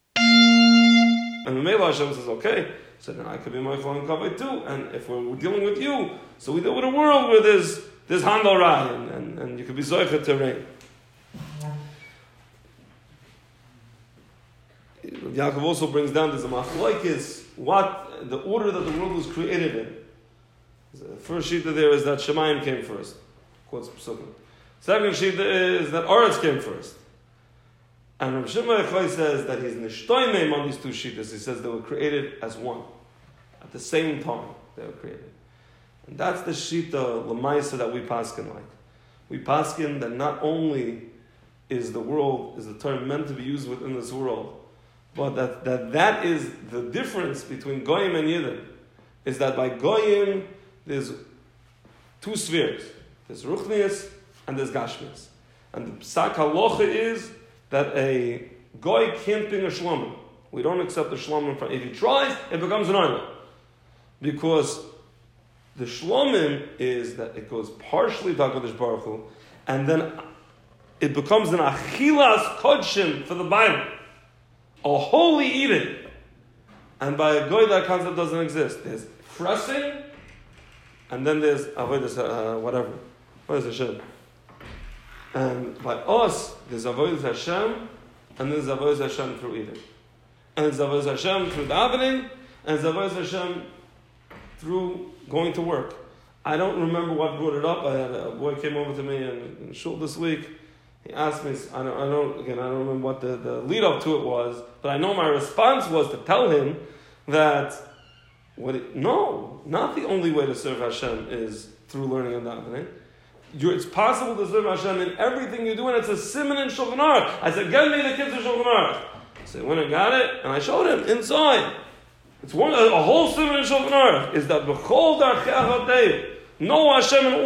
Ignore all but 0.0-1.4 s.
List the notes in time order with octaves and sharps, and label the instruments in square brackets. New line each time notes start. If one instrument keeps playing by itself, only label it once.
[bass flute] A#3 [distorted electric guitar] F5